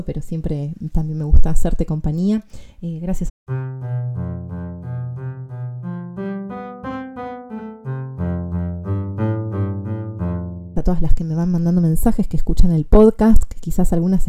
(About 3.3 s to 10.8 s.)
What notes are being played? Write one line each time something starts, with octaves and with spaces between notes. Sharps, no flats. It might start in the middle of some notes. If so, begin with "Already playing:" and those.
C3
B2
F2
F2
B2
C3
B2
F3
G3
B3
C4
B3
A3
C3
F2
F2
G2
A2
G2
A2
F2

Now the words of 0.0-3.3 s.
pero siempre también me gusta hacerte compañía. gracias